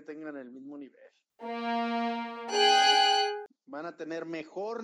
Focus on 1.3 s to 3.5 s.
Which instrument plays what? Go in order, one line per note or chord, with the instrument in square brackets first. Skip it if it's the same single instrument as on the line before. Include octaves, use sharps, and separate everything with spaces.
[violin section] A#3
G#4 G5 F#6